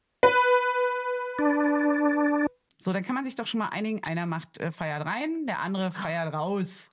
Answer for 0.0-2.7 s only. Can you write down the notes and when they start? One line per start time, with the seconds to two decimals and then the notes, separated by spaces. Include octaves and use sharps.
0.23 B4
1.39 D4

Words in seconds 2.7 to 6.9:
So, dann kann man sich doch schon mal einigen. Einer macht äh, feiert rein, der andere feiert raus.